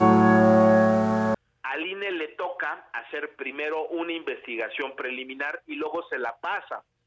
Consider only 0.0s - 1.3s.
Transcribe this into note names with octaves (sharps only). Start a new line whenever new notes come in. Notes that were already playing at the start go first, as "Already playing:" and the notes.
Already playing: A2 F#3 A3 C#5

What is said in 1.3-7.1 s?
Al INE le toca hacer primero una investigación preliminar y luego se la pasa